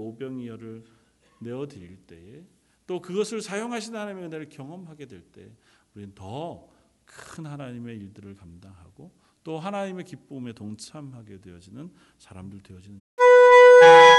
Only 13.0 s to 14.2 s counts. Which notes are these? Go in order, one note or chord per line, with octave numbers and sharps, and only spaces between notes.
B4
B4
G#5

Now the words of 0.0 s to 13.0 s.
오병이어를 내어 드릴 때에 또 그것을 사용하신 하나님의 은혜를 경험하게 될때 우리는 더큰 하나님의 일들을 감당하고 또 하나님의 기쁨에 동참하게 되어지는 사람들 되어지는